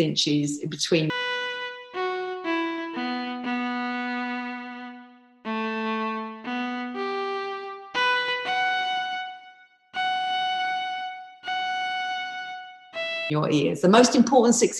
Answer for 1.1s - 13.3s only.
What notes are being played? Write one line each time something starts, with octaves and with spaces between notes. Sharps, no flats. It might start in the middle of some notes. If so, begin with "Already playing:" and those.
Already playing: B4
F#4
E4
B3
B3
A3
B3
G4
B4
F#5
F#5
F#5
E5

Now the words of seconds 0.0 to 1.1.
inches between